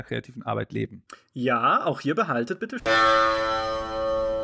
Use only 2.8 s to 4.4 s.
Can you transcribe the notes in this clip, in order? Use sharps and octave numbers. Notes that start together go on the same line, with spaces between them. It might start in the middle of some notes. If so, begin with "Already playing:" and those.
A2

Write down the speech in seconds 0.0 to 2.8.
kreativen Arbeit leben. Ja, auch hier behaltet bitte